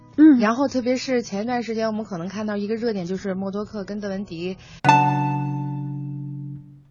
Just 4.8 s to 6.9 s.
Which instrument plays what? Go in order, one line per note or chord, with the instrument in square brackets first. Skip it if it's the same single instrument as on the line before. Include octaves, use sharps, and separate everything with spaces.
[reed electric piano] C#3 F#3 D4 [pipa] B3 A5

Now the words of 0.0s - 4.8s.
嗯，然后特别是前一段时间，我们可能看到一个热点，就是默多克跟邓文迪